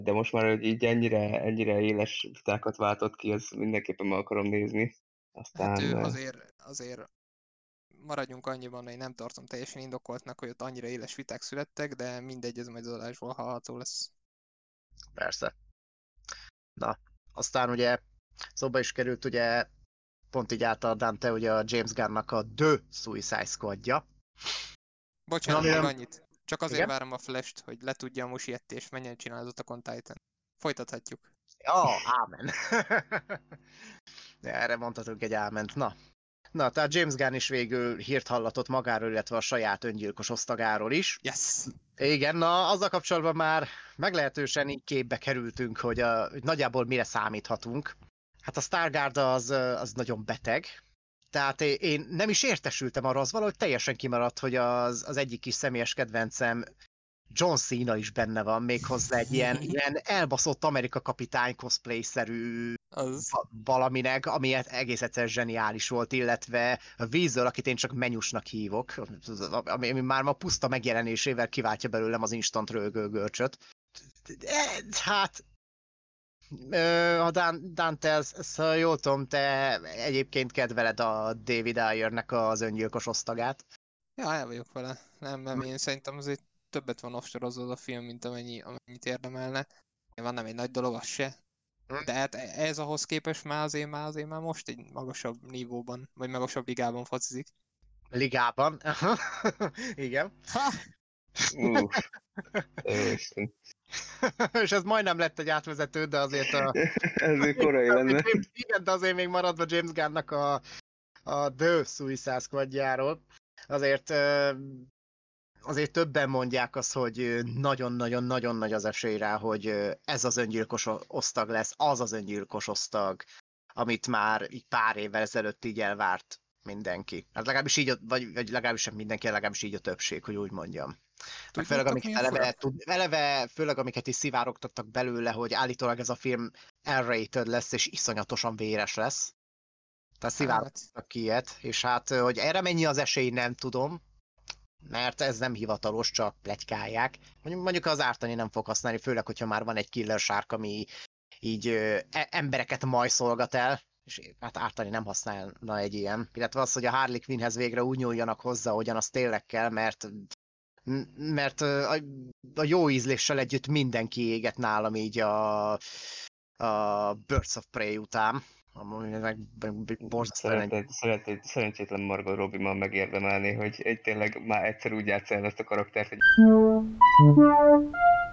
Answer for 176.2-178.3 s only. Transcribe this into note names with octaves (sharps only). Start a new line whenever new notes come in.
G6
A3
B5
D3
D4
F5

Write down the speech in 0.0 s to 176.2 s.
de most már, hogy így ennyire, ennyire éles vitákat váltott ki, az mindenképpen meg akarom nézni. Aztán, hát ő azért, azért maradjunk annyiban, hogy nem tartom teljesen indokoltnak, hogy ott annyira éles viták születtek, de mindegy, ez majd az adásból hallható lesz. Persze. Na, aztán ugye szóba is került ugye pont így által Dante ugye a James Gunn-nak a The Suicide Squadja. Bocsánat, még annyit. Csak azért Igen? várom a Flash-t, hogy le tudja a Musietti, és menjen csinálni az Attack Titan. Folytathatjuk. Ja, ámen. Erre mondhatunk egy áment. Na. Na, tehát James Gunn is végül hírt hallatott magáról, illetve a saját öngyilkos osztagáról is. Yes! Igen, na, azzal kapcsolatban már meglehetősen így képbe kerültünk, hogy, a, hogy nagyjából mire számíthatunk. Hát a Stargard az, az nagyon beteg, Tehát én nem is értesültem arra, az valahogy teljesen kimaradt, hogy az, az egyik kis személyes kedvencem John Cena is benne van, méghozzá egy ilyen, ilyen elbaszott Amerika kapitány cosplay-szerű az... valaminek, ami egész egyszer zseniális volt, illetve a Weasel, akit én csak menyusnak hívok, ami, ami már ma puszta megjelenésével kiváltja belőlem az instant rögő Hát, a Dan, Dante, ezt jól tudom, te egyébként kedveled a David Ayernek az öngyilkos osztagát. Ja, el vagyok vele. Nem, nem, én szerintem azért többet van offshore a film, mint amennyi, amennyit érdemelne. Van nem egy nagy dolog, az se. Hm. De hát ez ahhoz képest már azért, már azért már most egy magasabb nívóban, vagy magasabb ligában focizik. Ligában? Igen. Ha! Uh, És ez majdnem lett egy átvezető, de azért a... ez még korai lenne. Igen, de azért még maradva James Gunnnak a, a The Suicide Squadjáról. Azért azért többen mondják azt, hogy nagyon-nagyon-nagyon nagy az esély rá, hogy ez az öngyilkos osztag lesz, az az öngyilkos osztag, amit már így pár évvel ezelőtt így elvárt mindenki. Hát legalábbis így, vagy, vagy legalábbis sem mindenki, legalábbis így a többség, hogy úgy mondjam. Meg főleg, amiket eleve, tud, eleve, főleg amiket is szivárogtattak belőle, hogy állítólag ez a film R-rated lesz, és iszonyatosan véres lesz. Tehát szivárogtattak hát. ki ilyet, és hát, hogy erre mennyi az esély, nem tudom, mert ez nem hivatalos, csak plegykálják. Mondjuk, mondjuk az ártani nem fog használni, főleg, hogyha már van egy killer sárk, ami így ö, e, embereket majszolgat el, és hát ártani nem használna egy ilyen. Illetve az, hogy a Harley Quinnhez végre úgy nyúljanak hozzá, ahogyan az tényleg kell, mert mert a, a jó ízléssel együtt mindenki éget nálam így a, a Birds of Prey után. Meg, Szeretnéd, szerencsétlen Margot Robbie ma megérdemelni, hogy egy tényleg már egyszer úgy játsz el ezt a karaktert, hogy